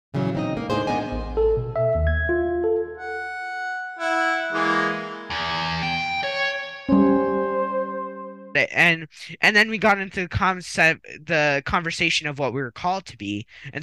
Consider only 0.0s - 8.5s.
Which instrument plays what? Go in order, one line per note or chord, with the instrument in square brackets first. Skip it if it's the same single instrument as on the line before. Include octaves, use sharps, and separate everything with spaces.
[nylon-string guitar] A#2 C#3 E3 F#3 B3
C4 D#4 D#5
A#3
A2 D4 D#4 G#4 C5
B3 D4 A#4 D#5 G#5
[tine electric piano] A1
A4
B2
E5
D#2
G#6
F4
A4
[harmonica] F#5
E4 F#5
E3 G#3 A#3
[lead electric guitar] E2
G5
C#5
[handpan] G3 C#4 [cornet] C5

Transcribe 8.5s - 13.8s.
it and and then we got into the concept the conversation of what we were called to be, and